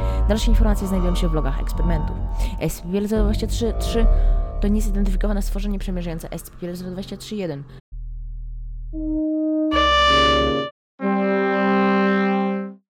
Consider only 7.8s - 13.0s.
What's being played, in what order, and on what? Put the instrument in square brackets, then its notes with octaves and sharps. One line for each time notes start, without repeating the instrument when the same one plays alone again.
[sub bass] D#1
[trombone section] D#4
[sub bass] C2 [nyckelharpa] D5
[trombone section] D#2 A#2 C#3
[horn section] G3 C4